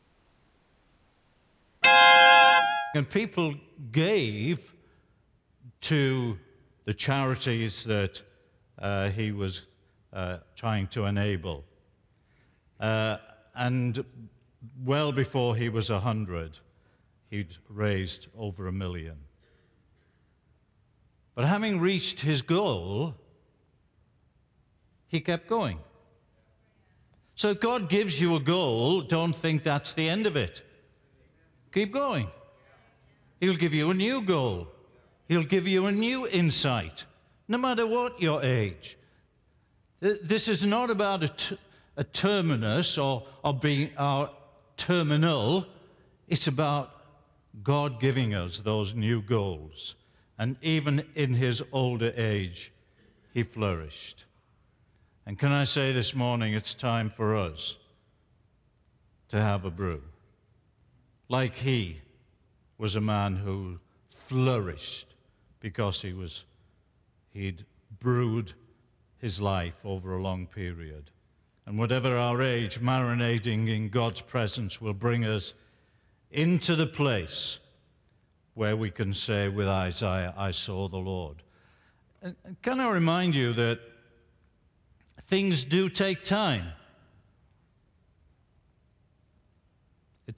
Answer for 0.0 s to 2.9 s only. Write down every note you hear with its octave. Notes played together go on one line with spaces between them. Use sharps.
C5 F5 G#5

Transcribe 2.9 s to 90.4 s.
And people gave to the charities that uh, he was uh, trying to enable. Uh, and well before he was 100, he'd raised over a million. But having reached his goal, he kept going. So if God gives you a goal, don't think that's the end of it. Keep going. He'll give you a new goal. He'll give you a new insight, no matter what your age. This is not about a, t- a terminus or, or being our terminal. It's about God giving us those new goals. And even in his older age, he flourished. And can I say this morning, it's time for us to have a brew. Like he was a man who flourished because he was, he'd brewed his life over a long period. And whatever our age, marinating in God's presence will bring us into the place where we can say with Isaiah, I saw the Lord. And can I remind you that things do take time? It